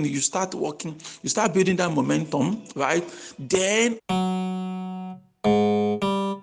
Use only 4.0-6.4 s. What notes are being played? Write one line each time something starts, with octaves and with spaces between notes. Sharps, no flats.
F#3
G#2
G3